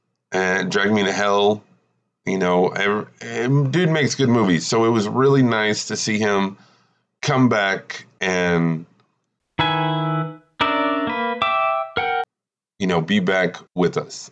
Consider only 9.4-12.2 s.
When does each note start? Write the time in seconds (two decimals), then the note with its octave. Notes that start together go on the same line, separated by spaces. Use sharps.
9.59 D#3 E4 B4 G#5
10.61 C#4 D4 A#4 D5 E5
11.07 A#3 B4
11.42 E5 G5 D6
11.97 A#4 F#5 G5